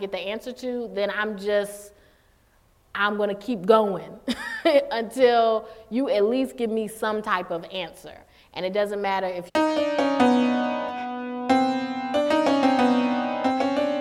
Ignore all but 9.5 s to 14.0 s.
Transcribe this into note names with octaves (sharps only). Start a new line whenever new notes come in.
D#4
D4
C#4
B3
C4
D4
D#4
C#4
C4
B3
C4
C#4
D4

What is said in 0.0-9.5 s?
get the answer to, then I'm just I'm going to keep going until you at least give me some type of answer. And it doesn't matter if